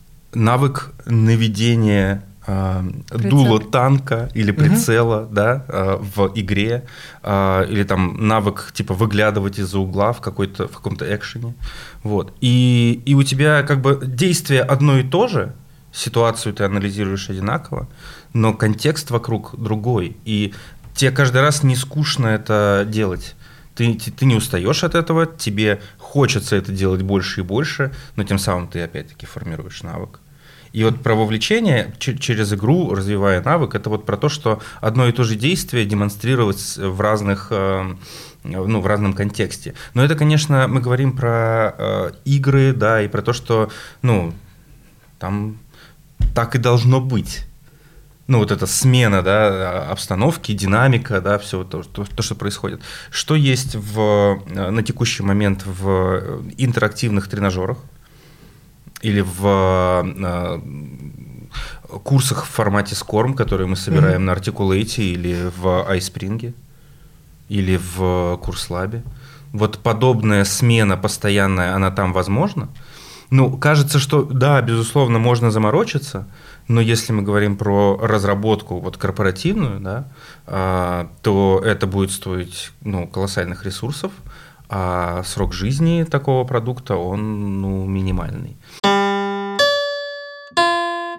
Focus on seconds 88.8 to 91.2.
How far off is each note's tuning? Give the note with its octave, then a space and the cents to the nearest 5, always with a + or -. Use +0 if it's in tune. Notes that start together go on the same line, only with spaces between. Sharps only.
G3 +30
D5 -40
F4 -30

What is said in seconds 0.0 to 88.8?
навык наведения дула танка или прицела, угу. да, э, в игре, э, или там навык типа выглядывать из-за угла в какой-то в каком-то экшене, вот. И и у тебя как бы действие одно и то же, ситуацию ты анализируешь одинаково, но контекст вокруг другой, и тебе каждый раз не скучно это делать ты, ты не устаешь от этого, тебе хочется это делать больше и больше, но тем самым ты опять-таки формируешь навык. И вот про вовлечение через игру, развивая навык, это вот про то, что одно и то же действие демонстрировать в разных э, ну, в разном контексте. Но это, конечно, мы говорим про э, игры, да, и про то, что, ну, там так и должно быть ну, вот эта смена, да, обстановки, динамика, да, все то, то, то, что происходит. Что есть в, на текущий момент в интерактивных тренажерах или в э, курсах в формате SCORM, которые мы собираем mm-hmm. на Articulate или в iSpring, или в Курслабе. Вот подобная смена постоянная, она там возможна. Ну, кажется, что да, безусловно, можно заморочиться– Но если мы говорим про разработку вот корпоративную, да, а, то это будет стоить ну, колоссальных ресурсов, а срок жизни такого продукта, он ну, минимальный.